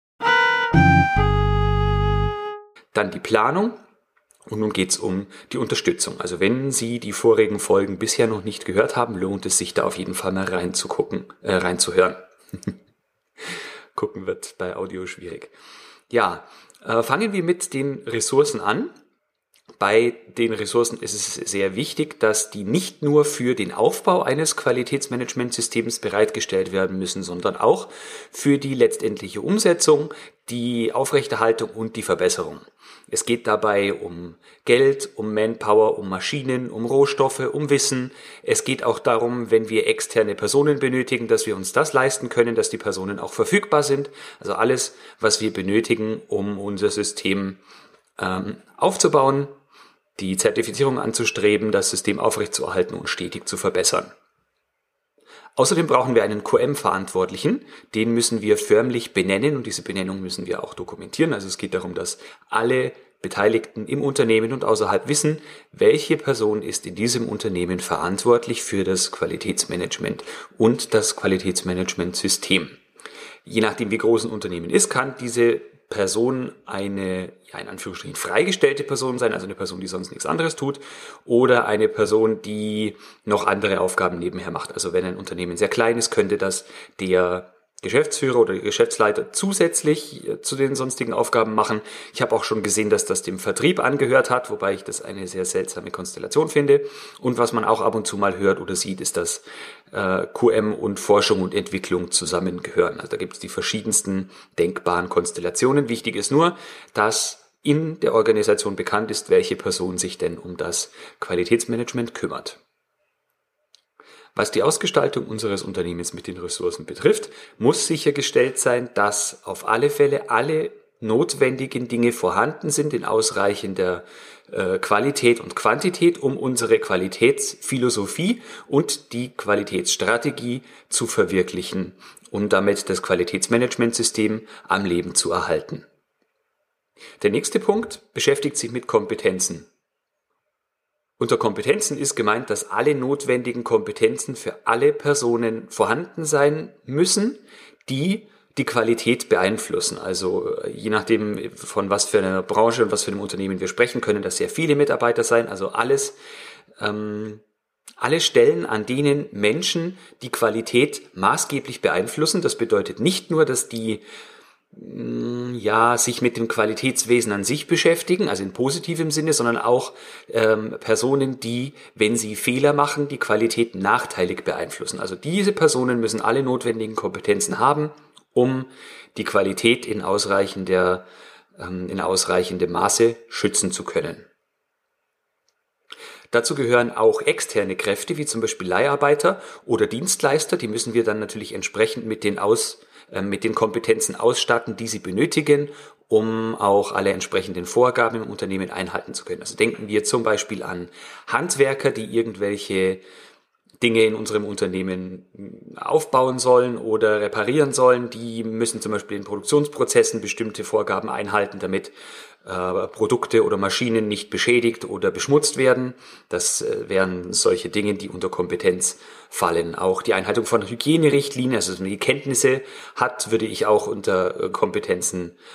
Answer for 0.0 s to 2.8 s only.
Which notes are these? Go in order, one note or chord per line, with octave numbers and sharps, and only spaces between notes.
A#4 B4
F2 C#3 E3 G5
G1 G#4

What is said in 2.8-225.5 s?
dann die Planung und nun geht's um die Unterstützung. Also wenn Sie die vorigen Folgen bisher noch nicht gehört haben, lohnt es sich da auf jeden Fall mal reinzugucken, äh, reinzuhören. Gucken wird bei Audio schwierig. Ja, äh, fangen wir mit den Ressourcen an. Bei den Ressourcen ist es sehr wichtig, dass die nicht nur für den Aufbau eines Qualitätsmanagementsystems bereitgestellt werden müssen, sondern auch für die letztendliche Umsetzung, die Aufrechterhaltung und die Verbesserung. Es geht dabei um Geld, um Manpower, um Maschinen, um Rohstoffe, um Wissen. Es geht auch darum, wenn wir externe Personen benötigen, dass wir uns das leisten können, dass die Personen auch verfügbar sind. Also alles, was wir benötigen, um unser System ähm, aufzubauen, die Zertifizierung anzustreben, das System aufrechtzuerhalten und stetig zu verbessern. Außerdem brauchen wir einen QM-Verantwortlichen, den müssen wir förmlich benennen und diese Benennung müssen wir auch dokumentieren. Also es geht darum, dass alle Beteiligten im Unternehmen und außerhalb wissen, welche Person ist in diesem Unternehmen verantwortlich für das Qualitätsmanagement und das Qualitätsmanagementsystem. Je nachdem, wie groß ein Unternehmen ist, kann diese Person eine, ja, in Anführungsstrichen freigestellte Person sein, also eine Person, die sonst nichts anderes tut, oder eine Person, die noch andere Aufgaben nebenher macht. Also wenn ein Unternehmen sehr klein ist, könnte das der Geschäftsführer oder Geschäftsleiter zusätzlich äh, zu den sonstigen Aufgaben machen. Ich habe auch schon gesehen, dass das dem Vertrieb angehört hat, wobei ich das eine sehr seltsame Konstellation finde. Und was man auch ab und zu mal hört oder sieht, ist, dass äh, QM und Forschung und Entwicklung zusammengehören. Also da gibt es die verschiedensten denkbaren Konstellationen. Wichtig ist nur, dass in der Organisation bekannt ist, welche Person sich denn um das Qualitätsmanagement kümmert. Was die Ausgestaltung unseres Unternehmens mit den Ressourcen betrifft, muss sichergestellt sein, dass auf alle Fälle alle notwendigen Dinge vorhanden sind in ausreichender äh, Qualität und Quantität, um unsere Qualitätsphilosophie und die Qualitätsstrategie zu verwirklichen und damit das Qualitätsmanagementsystem am Leben zu erhalten. Der nächste Punkt beschäftigt sich mit Kompetenzen. Unter Kompetenzen ist gemeint, dass alle notwendigen Kompetenzen für alle Personen vorhanden sein müssen, die die Qualität beeinflussen. Also äh, je nachdem, von was für einer Branche und was für einem Unternehmen wir sprechen, können das sehr viele Mitarbeiter sein. Also alles, ähm, alle Stellen, an denen Menschen die Qualität maßgeblich beeinflussen. Das bedeutet nicht nur, dass die ja, sich mit dem Qualitätswesen an sich beschäftigen, also in positivem Sinne, sondern auch ähm, Personen, die, wenn sie Fehler machen, die Qualität nachteilig beeinflussen. Also diese Personen müssen alle notwendigen Kompetenzen haben, um die Qualität in ausreichender, ähm, in ausreichendem Maße schützen zu können. Dazu gehören auch externe Kräfte, wie zum Beispiel Leiharbeiter oder Dienstleister. Die müssen wir dann natürlich entsprechend mit den Aus, mit den Kompetenzen ausstatten, die sie benötigen, um auch alle entsprechenden Vorgaben im Unternehmen einhalten zu können. Also denken wir zum Beispiel an Handwerker, die irgendwelche Dinge in unserem Unternehmen aufbauen sollen oder reparieren sollen. Die müssen zum Beispiel in Produktionsprozessen bestimmte Vorgaben einhalten, damit äh, Produkte oder Maschinen nicht beschädigt oder beschmutzt werden. Das äh, wären solche Dinge, die unter Kompetenz fallen. Auch die Einhaltung von Hygienerichtlinien, also wenn man die Kenntnisse hat, würde ich auch unter äh, Kompetenzen